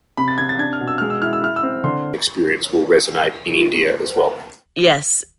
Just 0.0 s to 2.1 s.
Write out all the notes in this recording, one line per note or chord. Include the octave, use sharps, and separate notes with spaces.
C3 B5
A6
C3 G#6
A6
D4 G#6
F6
B2
E6
G#3 F6
E6
E4 F6
E6
E4 F6
E6
C4
D3 C6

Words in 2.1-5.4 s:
experience will resonate in India as well. Yes,